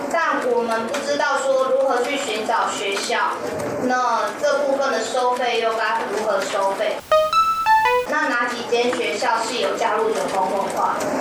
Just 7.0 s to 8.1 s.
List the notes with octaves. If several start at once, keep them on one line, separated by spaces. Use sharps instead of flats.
D#5
E6
A5
B4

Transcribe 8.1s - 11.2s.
那哪几间学校是有加入的公共化？